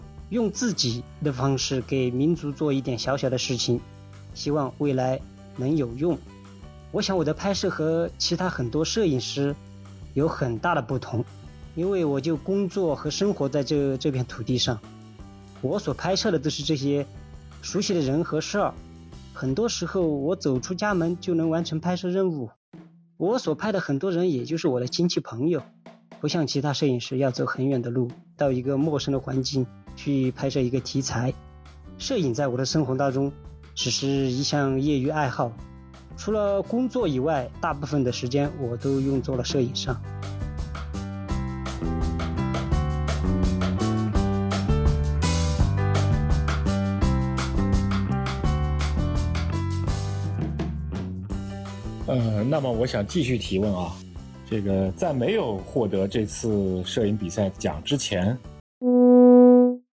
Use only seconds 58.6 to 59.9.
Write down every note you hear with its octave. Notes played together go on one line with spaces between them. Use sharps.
B3